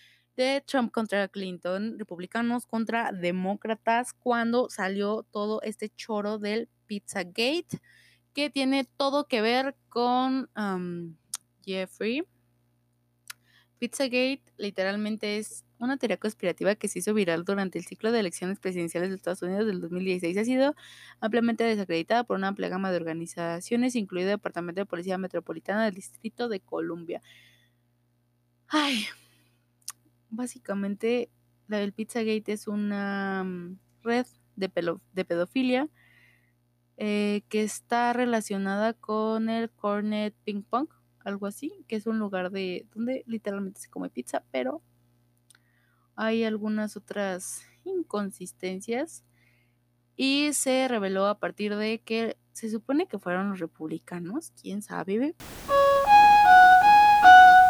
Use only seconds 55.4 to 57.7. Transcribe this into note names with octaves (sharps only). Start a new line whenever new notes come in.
C#5
G#5
F#5
G#5
F#5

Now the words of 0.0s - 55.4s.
de Trump contra Clinton, republicanos contra demócratas, cuando salió todo este choro del Pizzagate, que tiene todo que ver con um, Jeffrey. Pizzagate literalmente es una teoría conspirativa que se hizo viral durante el ciclo de elecciones presidenciales de Estados Unidos del 2016 ha sido ampliamente desacreditada por una amplia gama de organizaciones, incluido el Departamento de Policía Metropolitana del Distrito de Columbia. Ay, básicamente la del Pizzagate es una mm, red de, pedofilia eh, que está relacionada con el Cornet Ping Pong, algo así, que es un lugar de donde literalmente se come pizza, pero hay algunas otras inconsistencias y se reveló a partir de que se supone que fueron los republicanos, quién sabe,